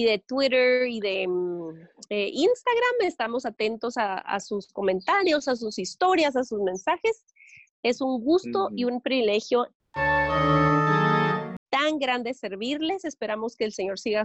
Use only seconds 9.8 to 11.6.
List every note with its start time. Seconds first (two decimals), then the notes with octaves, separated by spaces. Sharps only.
9.96 D2 C#5 A5
10.30 D#3 D4 A4 D#5
10.87 D#3 F#3 A#3 G#4 A5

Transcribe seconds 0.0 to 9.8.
de Twitter y de mm, eh, Instagram. Estamos atentos a, sus comentarios, a sus historias, a sus mensajes. Es un gusto y un privilegio